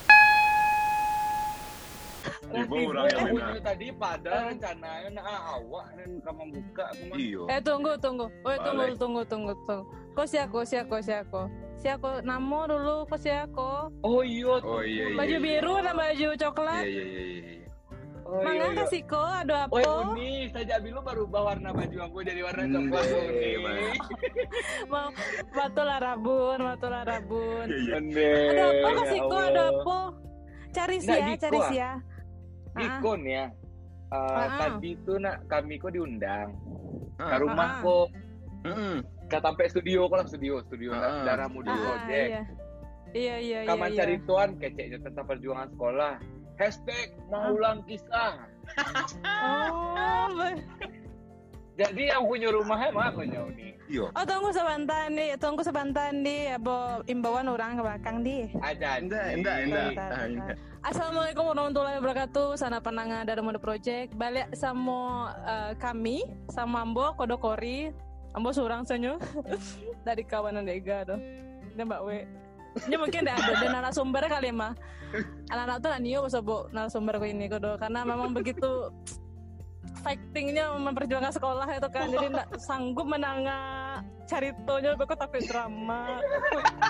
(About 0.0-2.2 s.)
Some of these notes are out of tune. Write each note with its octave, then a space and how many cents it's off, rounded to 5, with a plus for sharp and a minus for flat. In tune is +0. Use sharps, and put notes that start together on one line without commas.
G#5 +25